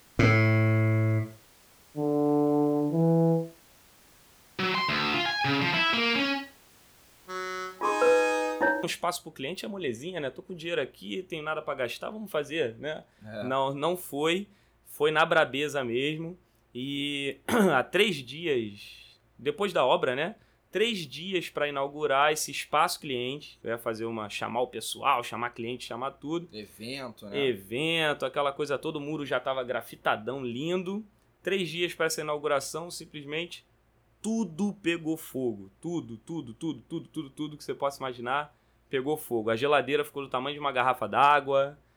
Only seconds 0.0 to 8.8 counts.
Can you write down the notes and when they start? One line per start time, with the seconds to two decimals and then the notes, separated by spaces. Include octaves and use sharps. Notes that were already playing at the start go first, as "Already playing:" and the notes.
0.19 A2
1.97 D3
2.92 E3
4.59 F#3
4.75 C6
4.88 D2
5.14 F4
5.26 G#5
5.45 C#3
5.62 F3
5.74 E4
5.93 A#3
6.16 C#4
7.28 F#3
7.81 D#4 F4 G#4 G#5 C6
8.01 B4
8.61 D#4 E4 C#5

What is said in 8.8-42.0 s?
espaço pro cliente é molezinha, né? Tô com dinheiro aqui, tenho nada pra gastar, vamos fazer, né? É. Não, não foi. Foi na brabeza mesmo. E há três dias, depois da obra, né? Três dias para inaugurar esse espaço cliente. Eu ia fazer uma. chamar o pessoal, chamar cliente, chamar tudo. Evento, né? Evento, aquela coisa toda, o muro já tava grafitadão, lindo. Três dias para essa inauguração, simplesmente tudo pegou fogo. Tudo, tudo, tudo, tudo, tudo, tudo que você possa imaginar pegou fogo. A geladeira ficou do tamanho de uma garrafa d'água.